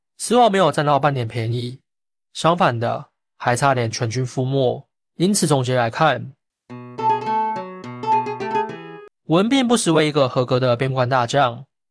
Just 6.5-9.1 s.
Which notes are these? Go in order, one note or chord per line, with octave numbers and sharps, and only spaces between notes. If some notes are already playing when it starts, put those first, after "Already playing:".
B2
B2 A4
G#4
A4
A3
F#3
B2
A4
B2 G#4
G#4
A3 G4
A4
G#4
E3 G#4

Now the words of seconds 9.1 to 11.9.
文聘不失为一个合格的边关大将，